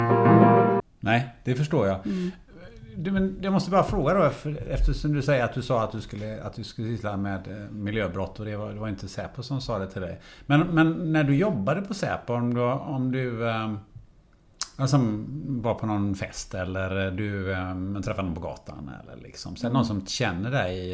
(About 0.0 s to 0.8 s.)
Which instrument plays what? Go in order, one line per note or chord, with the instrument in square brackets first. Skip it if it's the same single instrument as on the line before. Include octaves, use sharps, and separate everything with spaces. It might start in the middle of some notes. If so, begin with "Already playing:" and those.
Already playing: [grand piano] A#2
G3 A#3
[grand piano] A#2 [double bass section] E3 G#3
[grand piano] G3 A#3
G3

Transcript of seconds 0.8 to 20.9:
Nej, det förstår jag. Mm. Du, men jag måste bara fråga då, eftersom du säger att du sa att du skulle, att du skulle syssla med eh, miljöbrott och det var, det var inte Säpo som sa det till dig. Men, men när du jobbade på Säpo, om du, om du um, alltså, var på någon fest eller du um, träffade någon på gatan eller liksom. Så det någon som känner dig.